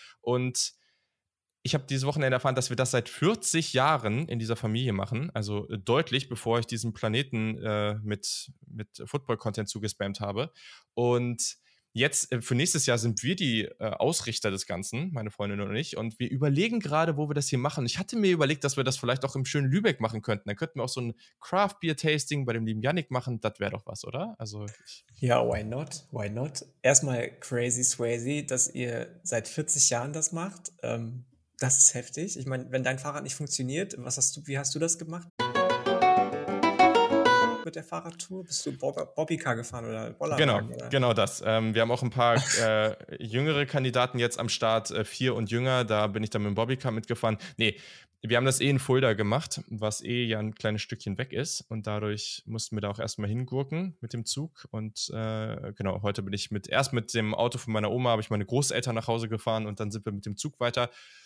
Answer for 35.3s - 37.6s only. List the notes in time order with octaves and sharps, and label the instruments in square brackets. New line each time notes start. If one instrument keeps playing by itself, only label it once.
[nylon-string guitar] B2 [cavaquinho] B4
[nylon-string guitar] F#3 A#3 [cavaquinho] C#5
[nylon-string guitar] B2 [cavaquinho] B4
[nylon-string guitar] F#3 [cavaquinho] G4
[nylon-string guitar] A#3
[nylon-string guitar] D3 [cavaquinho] F#4
[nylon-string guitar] G3 B3 D4
D3
G3 B3 D4
[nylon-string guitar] G3 [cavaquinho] E4
[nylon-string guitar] C#4 [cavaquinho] F#4
[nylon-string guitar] E4
[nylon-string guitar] G3 [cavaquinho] A#4
[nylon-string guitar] C#4 E4
[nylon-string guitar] B2 [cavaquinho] B4
[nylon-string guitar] A#3 D4